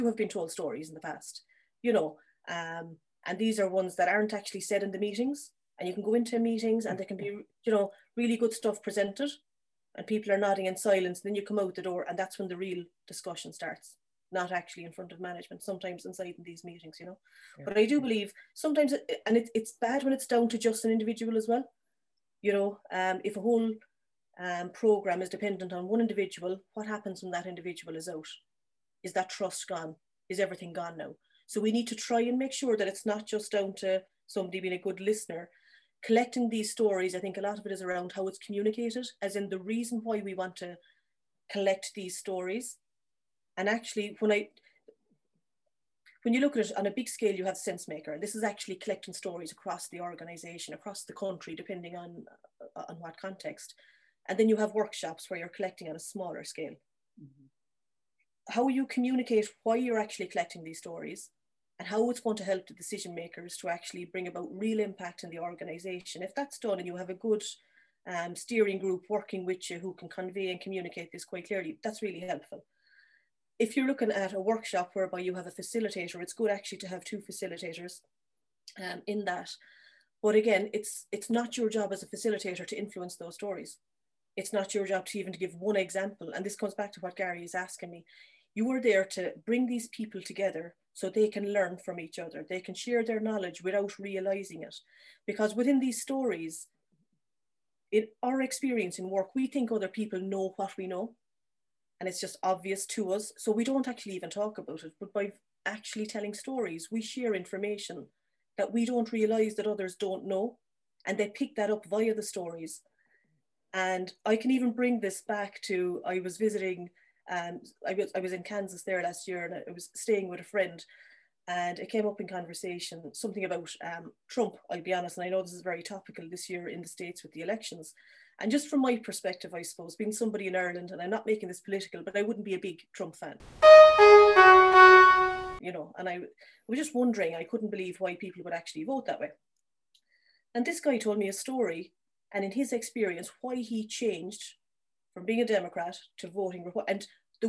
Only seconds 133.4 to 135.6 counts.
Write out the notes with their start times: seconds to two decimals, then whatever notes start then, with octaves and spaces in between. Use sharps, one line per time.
133.63 D#5
133.99 G#4
134.36 F#4
134.73 F#4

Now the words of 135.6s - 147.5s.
you know. And I, I was just wondering, I couldn't believe why people would actually vote that way. And this guy told me a story, and in his experience, why he changed from being a Democrat to voting And the